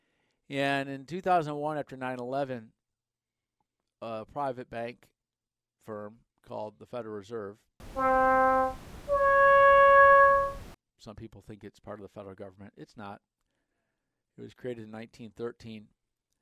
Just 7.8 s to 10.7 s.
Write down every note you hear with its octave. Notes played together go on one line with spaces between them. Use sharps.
C4
C#5